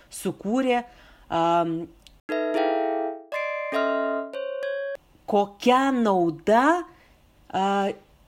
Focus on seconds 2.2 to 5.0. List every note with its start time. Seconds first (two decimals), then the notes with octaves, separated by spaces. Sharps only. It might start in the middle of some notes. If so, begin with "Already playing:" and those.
2.29 D#4 A4 B4 E5
2.54 E4 G#4 A4 E5 F5 G5
3.32 D5 D#5 C6 A6 C7 D7
3.72 C#4 A4 D#5 E5 C6 F6
4.34 C5 C#5
4.63 C#5 G#6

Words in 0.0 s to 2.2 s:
sukūrė, um,